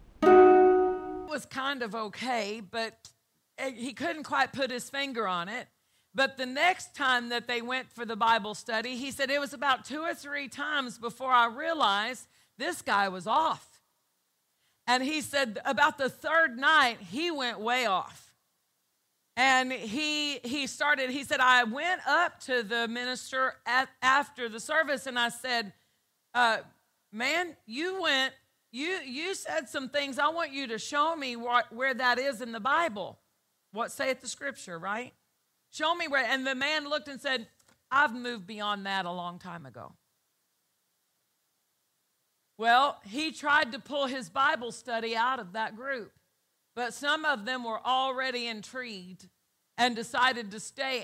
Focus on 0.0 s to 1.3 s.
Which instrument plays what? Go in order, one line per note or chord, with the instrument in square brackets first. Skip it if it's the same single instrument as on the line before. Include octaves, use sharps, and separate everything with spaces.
[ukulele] D#4 F#4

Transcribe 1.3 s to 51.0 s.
was kind of okay but eh, he couldn't quite put his finger on it but the next time that they went for the Bible study, he said it was about two or three times before I realized this guy was off. And he said about the third night, he went way off. And he he started, he said, I went up to the minister at, after the service and I said, uh, man, you went, you you said some things. I want you to show me what, where that is in the Bible. What saith the scripture, right? Show me where. And the man looked and said, I've moved beyond that a long time ago. Well, he tried to pull his Bible study out of that group, but some of them were already intrigued and decided to stay,